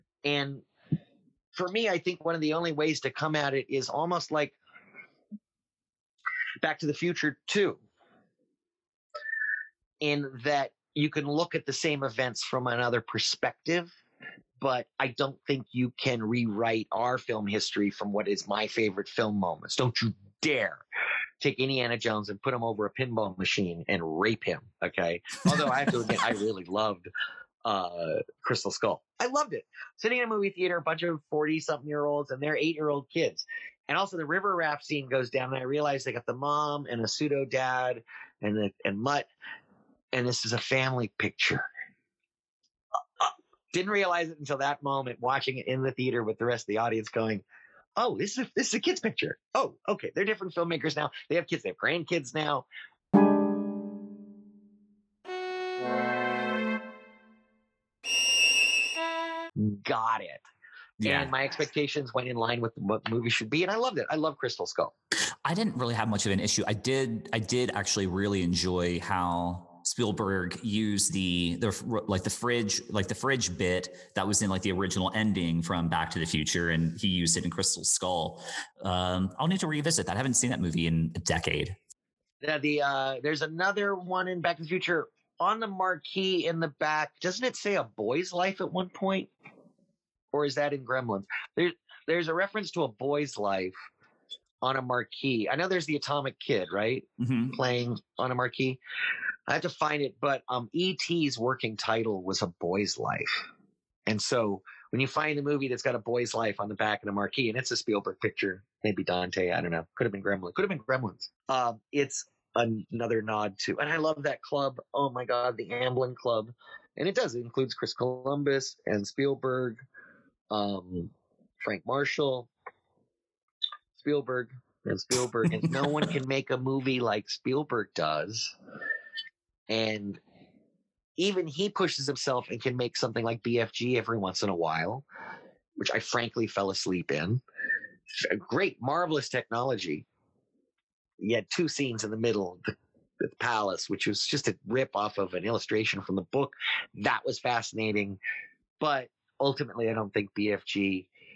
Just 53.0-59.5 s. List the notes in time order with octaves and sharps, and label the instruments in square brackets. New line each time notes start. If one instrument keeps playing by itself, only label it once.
[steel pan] G3 G#3 D4 G4 G#5 B5
[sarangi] F#4
[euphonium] B2 [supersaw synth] A3 C5
[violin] E7 F7
E4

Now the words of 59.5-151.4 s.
Got it. yeah. And my expectations went in line with what the movie should be, and I loved it. I love Crystal Skull. I didn't really have much of an issue. I did. I did actually really enjoy how Spielberg used the the like the fridge like the fridge bit that was in like the original ending from Back to the Future, and he used it in Crystal Skull. Um, I'll need to revisit that. I haven't seen that movie in a decade. Yeah, the uh, there's another one in Back to the Future on the marquee in the back. Doesn't it say a boy's life at one point, or is that in Gremlins? There's there's a reference to a boy's life on a marquee. I know there's the Atomic Kid, right, Mhm. playing on a marquee. I have to find it, but um, E.T.'s working title was a boy's life, and so when you find a movie that's got a boy's life on the back of the marquee, and it's a Spielberg picture, maybe Dante, I don't know, could have been Gremlins, could have been Gremlins. Um, it's an- another nod to, and I love that club. Oh my God, the Amblin Club, and it does. It includes Chris Columbus and Spielberg, um, Frank Marshall, Spielberg, and Spielberg, and no one can make a movie like Spielberg does. And even he pushes himself and can make something like BFG every once in a while, which I frankly fell asleep in. Great, marvelous technology. You had two scenes in the middle, the, the palace, which was just a rip off of an illustration from the book. That was fascinating. But ultimately, I don't think BFG.